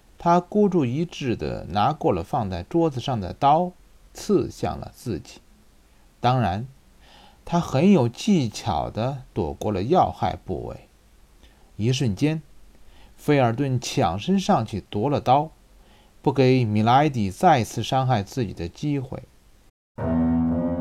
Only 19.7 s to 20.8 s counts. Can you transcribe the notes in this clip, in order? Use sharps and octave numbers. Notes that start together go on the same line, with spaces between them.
E2
F2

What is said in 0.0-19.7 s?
他孤注一掷地拿过了放在桌子上的刀，刺向了自己。当然，他很有技巧地躲过了要害部位。一瞬间，菲尔顿抢身上去夺了刀，不给米莱迪再次伤害自己的机会。